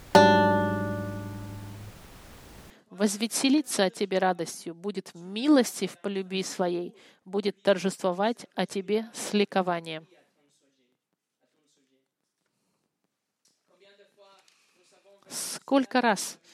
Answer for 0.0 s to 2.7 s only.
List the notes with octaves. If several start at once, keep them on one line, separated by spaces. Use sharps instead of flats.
G#2 F#3 G3 D4